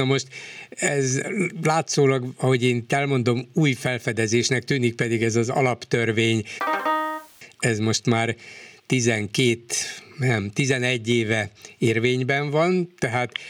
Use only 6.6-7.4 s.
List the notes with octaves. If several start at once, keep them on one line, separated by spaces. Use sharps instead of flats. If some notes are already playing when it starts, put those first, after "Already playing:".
G4
D#4
G3
C4
D#4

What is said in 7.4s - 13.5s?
ez most már 12 nem, 11 éve érvényben van, tehát